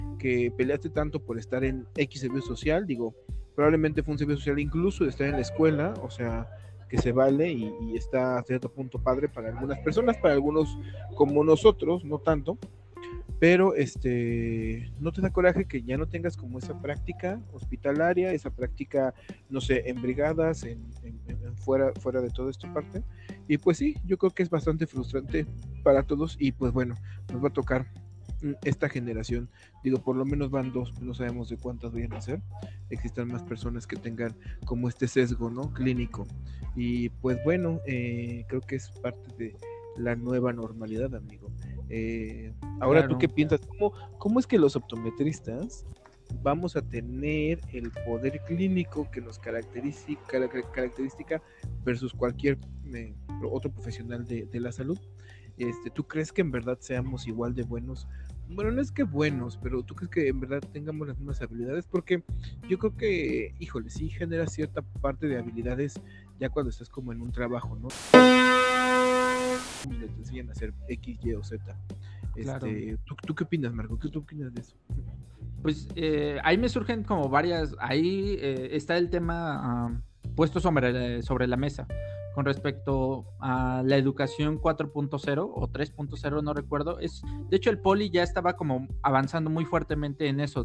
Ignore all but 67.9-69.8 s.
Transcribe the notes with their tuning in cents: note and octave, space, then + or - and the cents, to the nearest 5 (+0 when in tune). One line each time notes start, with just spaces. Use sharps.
B3 +40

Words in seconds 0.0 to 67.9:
que peleaste tanto por estar en X servicio social? Digo, probablemente fue un servicio social incluso de estar en la escuela, o sea, que se vale y, está a cierto punto padre para algunas personas, para algunos como nosotros, no tanto, pero este no te da coraje que ya no tengas como esa práctica hospitalaria, esa práctica, no sé, en brigadas, en, fuera, fuera de toda esta parte. Y pues sí, yo creo que es bastante frustrante para todos y pues bueno, nos va a tocar esta generación, digo, por lo menos van dos, no sabemos de cuántas vayan a ser, existan más personas que tengan como este sesgo, ¿no? Clínico. Y pues bueno, eh, creo que es parte de la nueva normalidad, amigo. Eh, ahora, ¿tú qué piensas? ¿Cómo, ¿Cómo es que los optometristas vamos a tener el poder clínico que nos caracteriza, característica versus cualquier eh, otro profesional de, la salud? Este, ¿Tú crees que en verdad seamos igual de buenos? Bueno, no es que buenos, pero ¿tú crees que en verdad tengamos las mismas habilidades? Porque yo creo que, híjole, sí genera cierta parte de habilidades ya cuando estás como en un trabajo, ¿no?